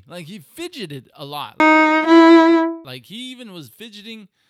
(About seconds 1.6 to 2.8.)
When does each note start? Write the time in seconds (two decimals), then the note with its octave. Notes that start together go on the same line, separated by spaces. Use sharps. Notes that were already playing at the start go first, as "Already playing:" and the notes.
Already playing: D#4
2.07 E4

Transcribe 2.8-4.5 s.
Like he even was fidgeting